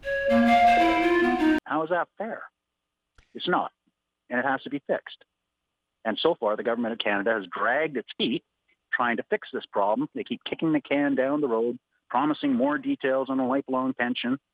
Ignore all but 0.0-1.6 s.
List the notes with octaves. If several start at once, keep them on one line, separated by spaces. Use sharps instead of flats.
C#5
A#3
F5
C5
E4
F4
B3
D#4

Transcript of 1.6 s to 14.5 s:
How is that fair? It's not, and it has to be fixed. And so far, the government of Canada has dragged its feet trying to fix this problem. They keep kicking the can down the road, promising more details on a lifelong pension.